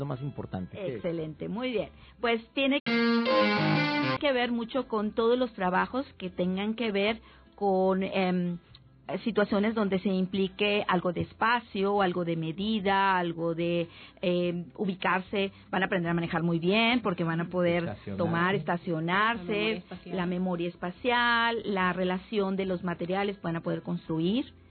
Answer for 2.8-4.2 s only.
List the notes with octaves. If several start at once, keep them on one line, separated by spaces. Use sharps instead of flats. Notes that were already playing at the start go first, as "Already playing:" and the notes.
A#3
D#4 C5
G#3
G#2 D#3
D4
C3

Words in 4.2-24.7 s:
que ver mucho con todos los trabajos que tengan que ver con eh, situaciones donde se implique algo de espacio, algo de medida, algo de eh, ubicarse, van a aprender a manejar muy bien porque van a poder tomar, estacionarse, la memoria, espacial, la relación de los materiales, van a poder construir,